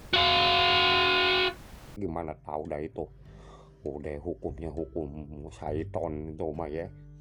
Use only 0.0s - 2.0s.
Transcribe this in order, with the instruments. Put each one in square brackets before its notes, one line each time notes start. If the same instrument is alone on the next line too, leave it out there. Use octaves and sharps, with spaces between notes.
[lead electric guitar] F#4 F5